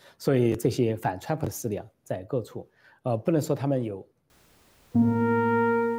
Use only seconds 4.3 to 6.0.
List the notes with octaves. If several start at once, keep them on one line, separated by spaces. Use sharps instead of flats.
A2 A#3 A#4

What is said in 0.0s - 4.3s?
所以这些反川普的势力啊，在各处，呃，不能说他们有。